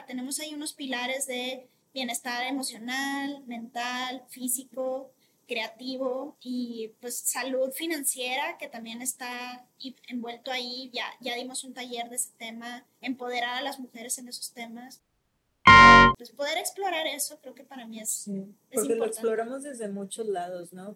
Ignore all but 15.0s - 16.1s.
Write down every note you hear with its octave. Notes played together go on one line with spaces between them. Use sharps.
F#1 A#4 C6